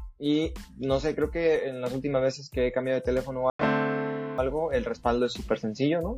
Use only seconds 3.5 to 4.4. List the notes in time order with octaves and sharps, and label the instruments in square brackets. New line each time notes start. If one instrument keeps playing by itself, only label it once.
[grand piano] D3 A3 C4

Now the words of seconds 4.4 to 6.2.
algo, el respaldo es súper sencillo, ¿no?